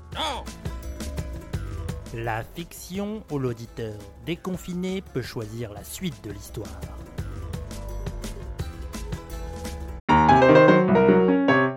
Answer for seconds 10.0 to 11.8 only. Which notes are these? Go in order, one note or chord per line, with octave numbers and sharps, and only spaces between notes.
D#2 A#5
C3 G#5
C5
D#3
C5
F#3 C5
C2
A#4
F#3
C#4
C3 C#5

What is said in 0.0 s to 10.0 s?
Non La fiction où l'auditeur déconfiné peut choisir la suite de l'histoire.